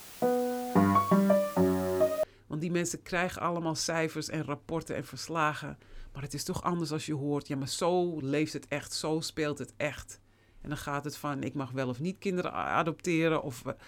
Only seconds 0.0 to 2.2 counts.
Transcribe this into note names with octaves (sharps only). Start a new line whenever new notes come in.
B3
G2
C#6
G3
D5
F#2
D#5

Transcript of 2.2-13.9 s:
Want die mensen krijgen allemaal cijfers en rapporten en verslagen. Maar het is toch anders als je hoort, ja, maar zo leeft het echt, zo speelt het echt. En dan gaat het van ik mag wel of niet kinderen adopteren of,